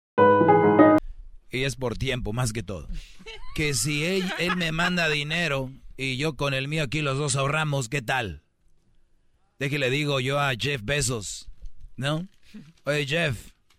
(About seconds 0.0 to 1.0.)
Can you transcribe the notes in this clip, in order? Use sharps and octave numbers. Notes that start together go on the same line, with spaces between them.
G#2 B4
E3
G#4
G#2
D#4